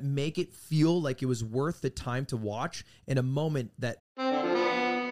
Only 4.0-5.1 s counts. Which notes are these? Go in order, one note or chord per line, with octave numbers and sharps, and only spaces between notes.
C4
D3
F3
B3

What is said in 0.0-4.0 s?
make it feel like it was worth the time to watch in a moment that